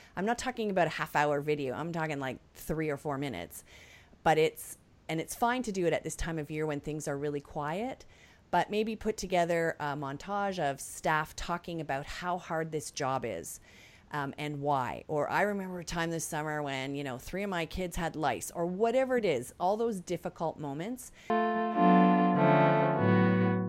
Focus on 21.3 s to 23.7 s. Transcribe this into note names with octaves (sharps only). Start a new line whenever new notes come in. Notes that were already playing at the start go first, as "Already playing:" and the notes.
Already playing: A3 F4 A4
F#3 B3 D4 F4 A4
D3 F3 A3 C#4
A2 F#3 B3 F#4